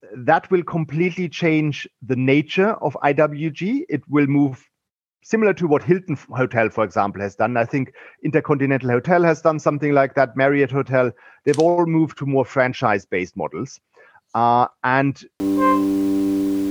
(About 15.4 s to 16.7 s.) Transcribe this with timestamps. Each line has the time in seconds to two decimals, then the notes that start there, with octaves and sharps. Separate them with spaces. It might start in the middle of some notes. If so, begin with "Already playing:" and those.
Already playing: G2
15.58 C5